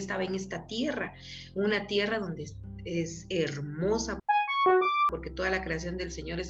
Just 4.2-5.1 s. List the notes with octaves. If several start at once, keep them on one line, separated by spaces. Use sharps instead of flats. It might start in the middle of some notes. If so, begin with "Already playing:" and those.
G#5
C#6
F#4
D6